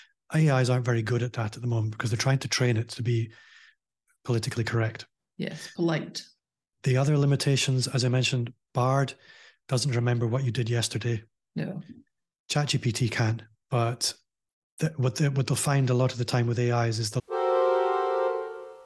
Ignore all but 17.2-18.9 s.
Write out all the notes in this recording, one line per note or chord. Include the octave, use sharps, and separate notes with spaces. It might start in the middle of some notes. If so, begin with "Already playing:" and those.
F#4 G4 A4 A#4 C5